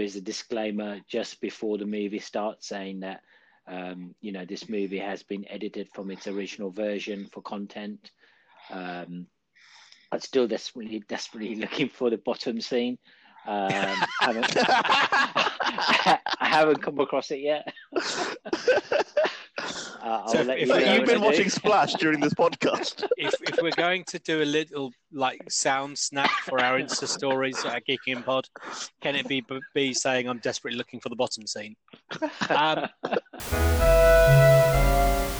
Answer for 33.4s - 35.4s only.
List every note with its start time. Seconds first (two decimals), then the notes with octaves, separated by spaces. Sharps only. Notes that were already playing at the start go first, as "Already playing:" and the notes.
33.52 D#2 E3 G#3 B3
33.80 F#1 B4 E5
34.27 C#3
34.73 F#1 G3 C#4 F5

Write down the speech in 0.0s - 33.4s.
is a disclaimer just before the movie starts saying that um, you know this movie has been edited from its original version for content. Um, I'm still desperately desperately looking for the bottom scene. Um, I, haven't, I haven't come across it yet. Uh, so if, you have been watching Splash during this podcast. If, if we're going to do a little like sound snap for our Insta stories at Geeking Pod, can it be be saying I'm desperately looking for the bottom scene? Um,